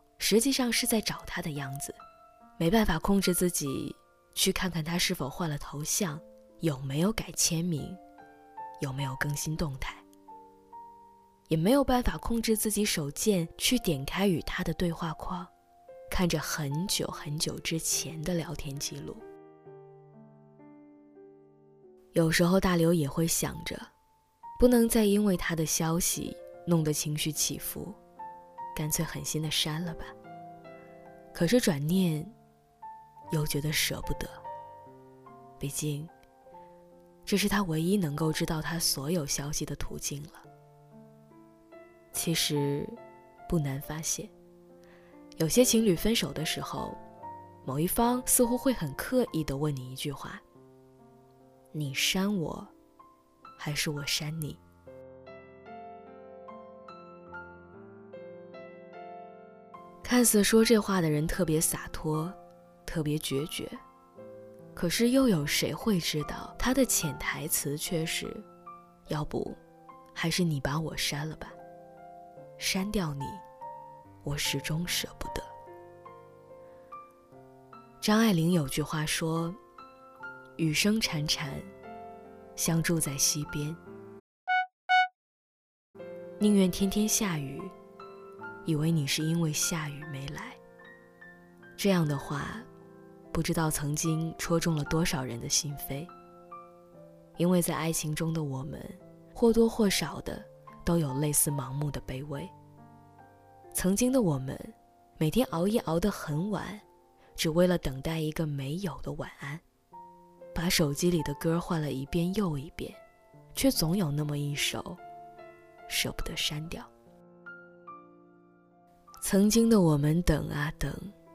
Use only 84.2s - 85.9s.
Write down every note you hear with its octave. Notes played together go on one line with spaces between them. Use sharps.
F#5
F#5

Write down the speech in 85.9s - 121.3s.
宁愿天天下雨，以为你是因为下雨没来。”这样的话，不知道曾经戳中了多少人的心扉。因为在爱情中的我们，或多或少的都有类似盲目的卑微。曾经的我们，每天熬夜熬得很晚，只为了等待一个没有的晚安，把手机里的歌换了一遍又一遍，却总有那么一首舍不得删掉。曾经的我们等啊等。